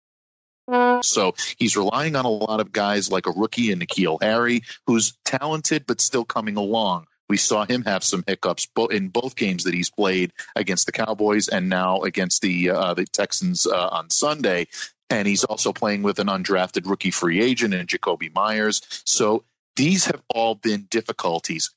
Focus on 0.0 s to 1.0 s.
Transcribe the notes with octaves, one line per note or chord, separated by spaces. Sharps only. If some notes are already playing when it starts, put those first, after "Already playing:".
B3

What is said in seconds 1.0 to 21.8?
So he's relying on a lot of guys like a rookie in N'Keal Harry, who's talented but still coming along. We saw him have some hiccups in both games that he's played against the Cowboys and now against the uh, the Texans uh, on Sunday. And he's also playing with an undrafted rookie free agent in Jakobi Meyers. So These have all been difficulties.